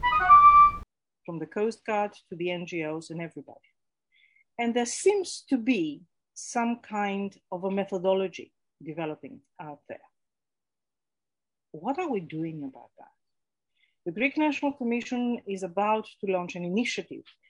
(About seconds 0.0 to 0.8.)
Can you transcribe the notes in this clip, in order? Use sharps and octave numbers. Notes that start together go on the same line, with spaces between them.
B5
D#6
F#5
D6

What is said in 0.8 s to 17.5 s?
from the Coast Guard to the NGOs and everybody. And there seems to be some kind of a methodology developing out there. What are we doing about that? The Greek National Commission is about to launch an initiative